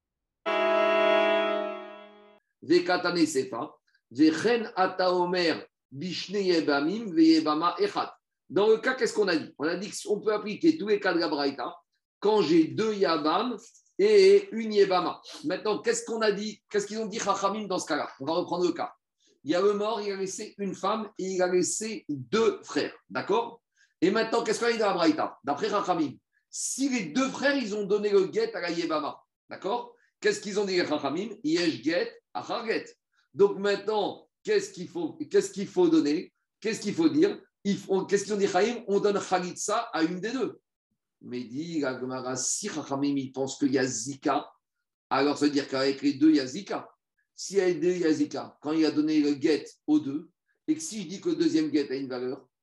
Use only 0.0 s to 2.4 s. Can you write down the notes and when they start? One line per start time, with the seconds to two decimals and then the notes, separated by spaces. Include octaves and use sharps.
0.47 G#3 D#4 E4 F#4 G#4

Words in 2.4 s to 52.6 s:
Vekatane Sefa, Vechen Ata Omer, Bishne Yebamim, Veyebama Echat. Dans le cas, qu'est-ce qu'on a dit? On a dit qu'on peut appliquer tous les cas de la Braïta quand j'ai deux Yabam et une Yebama. Maintenant, qu'est-ce qu'on a dit? Qu'est-ce qu'ils ont dit Chachamim dans ce cas-là? On va reprendre le cas. Il y a le mort, il a laissé une femme et il a laissé deux frères. D'accord? Et maintenant, qu'est-ce qu'on a dit dans la Braïta? D'après Chachamim, si les deux frères, ils ont donné le guet à la Yebama, d'accord? Qu'est-ce qu'ils ont dit les Chachamim? Yesh get, achar get. Donc maintenant, qu'est-ce qu'il faut, qu'est-ce qu'il faut donner? Qu'est-ce qu'il faut dire? Qu'est-ce qu'ils ont dit Chaim On donne Khalitsa à une des deux. Mais dit la Gemara, si Chachamim pense qu'il y a Zika, alors ça veut dire qu'avec les deux, il y a Zika. Si y a deux, il y a Zika. Quand il a donné le get aux deux, et que si je dis que le deuxième get a une valeur,